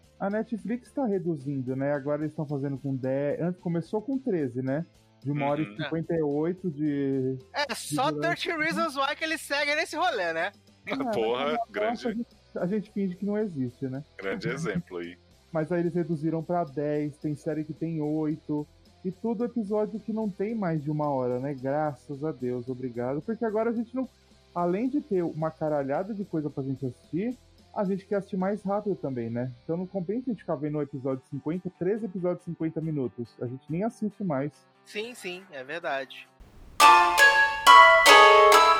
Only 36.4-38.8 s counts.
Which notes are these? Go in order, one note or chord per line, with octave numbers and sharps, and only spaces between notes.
F4 A5 D6
C#5 A5
E5 B5 C#6 F6
G#4 A4 C#5 D#5
E4 E6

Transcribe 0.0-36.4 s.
A Netflix está reduzindo, né? Agora eles estão fazendo com 10. Antes começou com 13, né? de uma hora e 58 uhum. de. É, só de 30 Reasons Why que ele segue nesse rolê, né? É, Porra, grande. A gente, a gente finge que não existe, né? Grande exemplo aí. Mas aí eles reduziram para 10, tem série que tem 8. E tudo episódio que não tem mais de uma hora, né? Graças a Deus, obrigado. Porque agora a gente não. Além de ter uma caralhada de coisa pra gente assistir, a gente quer assistir mais rápido também, né? Então não compensa a gente ficar vendo o episódio 50, 13 episódios de 50 minutos. A gente nem assiste mais. Sim, sim, é verdade.